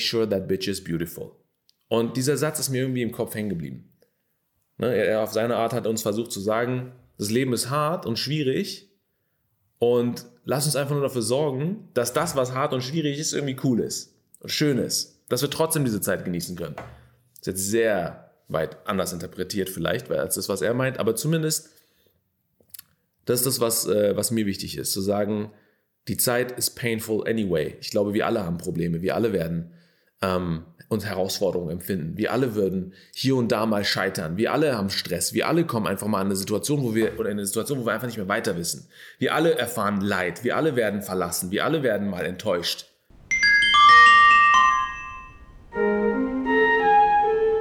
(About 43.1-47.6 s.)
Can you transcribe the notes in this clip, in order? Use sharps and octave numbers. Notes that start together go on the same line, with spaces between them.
C7
G#6
G7
D6
A#6
F7
E7
C6
G#3 A#4
C4
A4 A#5
G#5
A4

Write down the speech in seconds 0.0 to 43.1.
sure that bitch is beautiful. Und dieser Satz ist mir irgendwie im Kopf hängen geblieben. Ne, er auf seine Art hat uns versucht zu sagen, das Leben ist hart und schwierig und lass uns einfach nur dafür sorgen, dass das, was hart und schwierig ist, irgendwie cool ist und schön ist. Dass wir trotzdem diese Zeit genießen können. Das ist jetzt sehr weit anders interpretiert vielleicht, weil als das, was er meint, aber zumindest das ist das, was, äh, was mir wichtig ist, zu sagen, die Zeit ist painful anyway. Ich glaube, wir alle haben Probleme. Wir alle werden ähm, und Herausforderungen empfinden. Wir alle würden hier und da mal scheitern. Wir alle haben Stress. Wir alle kommen einfach mal in eine Situation, wo wir, oder in eine Situation, wo wir einfach nicht mehr weiter wissen. Wir alle erfahren Leid. Wir alle werden verlassen. Wir alle werden mal enttäuscht